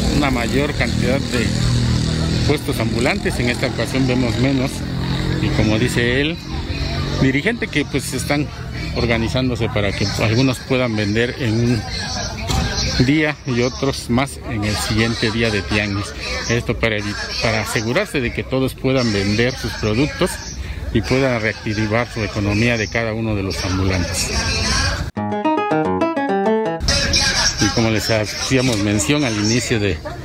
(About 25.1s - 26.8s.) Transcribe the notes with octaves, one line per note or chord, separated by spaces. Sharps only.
G#2
G#3
D#4
G#4
D#3
F#2
E4
C#4
G3
A3
E3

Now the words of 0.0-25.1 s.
una mayor cantidad de puestos ambulantes, en esta ocasión vemos menos y como dice él, dirigente que pues están organizándose para que algunos puedan vender en un día y otros más en el siguiente día de tianguis. Esto para, para asegurarse de que todos puedan vender sus productos y puedan reactivar su economía de cada uno de los ambulantes.